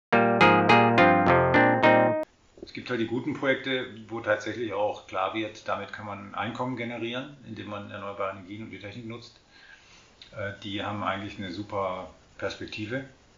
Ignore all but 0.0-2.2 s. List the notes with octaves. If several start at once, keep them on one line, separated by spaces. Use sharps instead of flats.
A#2 G3 A#3
G#2 F3 A#3 G#4
A#2 G3 A#3 G#4
G2 F3 C4 F4
F2 C3 F3
A#2 G#3 C4 D4
A#2 G3 C4 D#4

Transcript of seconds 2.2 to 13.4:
Es gibt halt die guten Projekte, wo tatsächlich auch klar wird, damit kann man Einkommen generieren, indem man erneuerbare Energien und die Technik nutzt. Äh, die haben eigentlich eine super Perspektive.